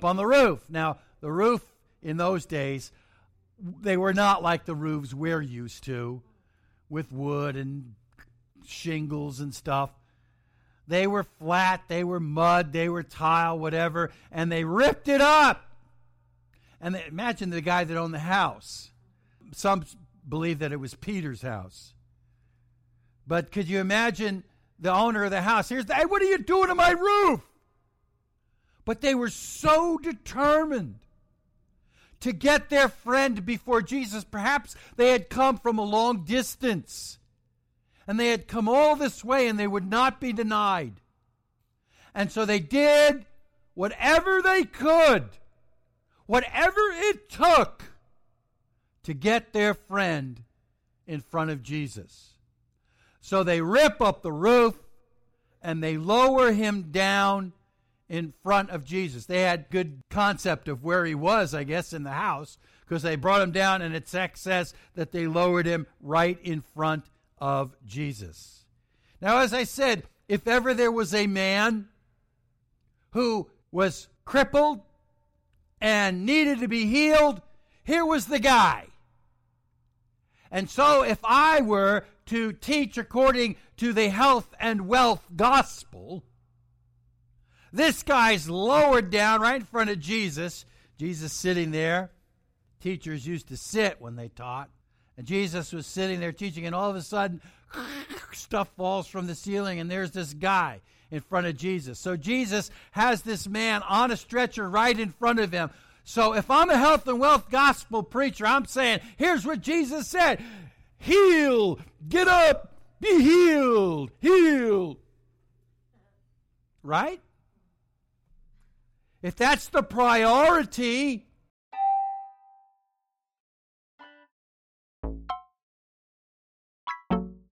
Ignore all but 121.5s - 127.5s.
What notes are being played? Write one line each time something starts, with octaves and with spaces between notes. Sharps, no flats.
G5 A5 B5 D#6
D4 B5 C6 G6
A1
F#5 C6 E6
B5 C#6 E6 G#6 B6
A1 F#3 A#3 F#4 A4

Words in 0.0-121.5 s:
on the roof. Now, the roof in those days, they were not like the roofs we're used to with wood and shingles and stuff. They were flat, they were mud, they were tile, whatever, and they ripped it up. And imagine the guy that owned the house. Some believe that it was Peter's house. But could you imagine the owner of the house? Here's the, hey, what are you doing to my roof? But they were so determined to get their friend before Jesus. Perhaps they had come from a long distance and they had come all this way and they would not be denied. And so they did whatever they could, whatever it took to get their friend in front of Jesus. So they rip up the roof and they lower him down in front of Jesus. They had good concept of where he was, I guess, in the house because they brought him down, and it says that they lowered him right in front of Jesus. Now, as I said, if ever there was a man who was crippled and needed to be healed, here was the guy. And so, if I were to teach according to the health and wealth gospel, this guy's lowered down right in front of Jesus. Jesus sitting there. Teachers used to sit when they taught. And Jesus was sitting there teaching, and all of a sudden, stuff falls from the ceiling, and there's this guy in front of Jesus. So Jesus has this man on a stretcher right in front of him. So if I'm a health and wealth gospel preacher, I'm saying, here's what Jesus said Heal, get up, be healed, heal. Right? If that's the priority